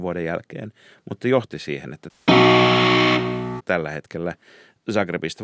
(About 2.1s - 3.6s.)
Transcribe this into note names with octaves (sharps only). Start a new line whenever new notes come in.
B1 D#4 F#4